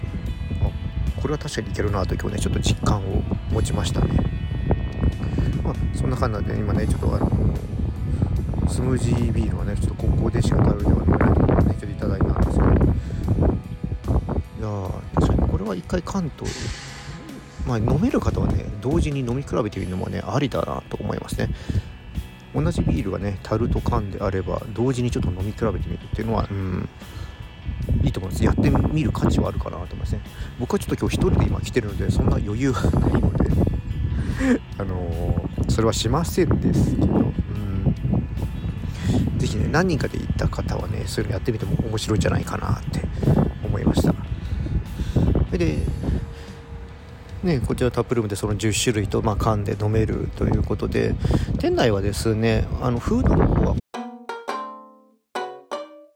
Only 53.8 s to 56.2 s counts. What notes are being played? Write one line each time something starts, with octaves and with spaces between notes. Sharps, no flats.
A#3 B3
A#4
A3 C4 D4
C#3 F#4 B4
D#4 D5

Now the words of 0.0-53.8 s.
これは確かにいけるなと今日ねちょっと実感を持ちましたね。まあそんな感じで今ねちょっとあのスムージービールはねちょっとここでしか食べてはないとねちょっといただいたんですけど。いや確かにこれは一回関東まあ飲める方はね同時に飲み比べてみるのもねありだなと思いますね。同じビールがね樽と缶であれば同時にちょっと飲み比べてみるっていうのはうん。いいと思いますやってみる価値はあるかなと思いますね。僕はちょっと今日一人で今来てるのでそんな余裕がないので。あのー、それはしませんですけど。うん。是非ね何人かで行った方はねそういうのやってみても面白いんじゃないかなって思いました。で ね、こちらタップルームでその10種類と、まあ、缶で飲めるということで 店内はですねあのフードの方